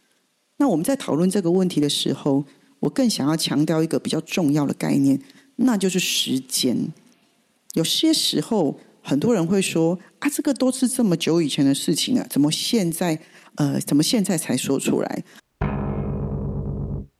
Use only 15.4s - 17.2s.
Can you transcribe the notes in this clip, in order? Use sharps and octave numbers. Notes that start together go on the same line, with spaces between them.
G1 C#2